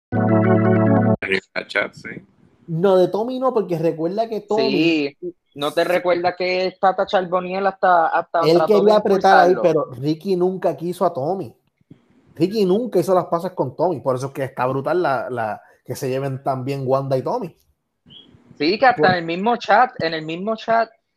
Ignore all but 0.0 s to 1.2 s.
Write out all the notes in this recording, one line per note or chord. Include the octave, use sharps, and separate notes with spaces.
A2 F#3 A3 B3
E4
F#4
E4
F#4
E4
C#4
B3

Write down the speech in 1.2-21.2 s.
Rivera Chat, sí. No, de Tommy no, porque recuerda que Tommy, Sí, ¿no te recuerdas que Tata Charboniel hasta, hasta él quería apretar ahí, pero Ricky nunca quiso a Tommy. Ricky nunca hizo las pasas con Tommy, por eso es que está brutal la, la- que se lleven tan bien Wanda y Tommy. Sí, que hasta en el mismo chat, en el mismo chat,